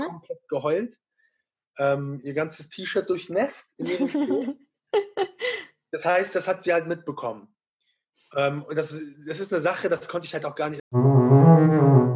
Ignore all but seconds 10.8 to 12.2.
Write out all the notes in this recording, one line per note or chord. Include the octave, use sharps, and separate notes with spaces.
B2
C#3
B2
C#3
E3
D#3
D#3
C#3
B2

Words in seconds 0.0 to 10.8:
komplett geheult. Ähm, ihr ganzes T-Shirt durchnässt in ihrem Schoß. das heißt, das hat sie halt mitbekommen. Ähm, und das, das ist eine Sache, das konnte ich halt auch gar nicht.